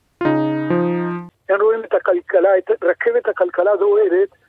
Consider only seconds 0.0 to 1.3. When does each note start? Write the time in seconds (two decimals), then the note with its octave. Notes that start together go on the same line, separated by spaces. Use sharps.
0.21 F4
0.25 C#3 D#4
0.70 F3